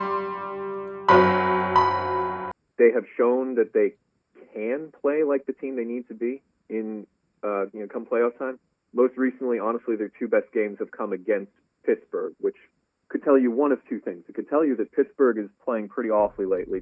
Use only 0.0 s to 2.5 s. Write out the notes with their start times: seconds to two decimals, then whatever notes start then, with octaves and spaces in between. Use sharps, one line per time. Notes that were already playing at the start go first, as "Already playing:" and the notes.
Already playing: G3 C6
1.08 F#2 F#3 C4 B5
1.76 B5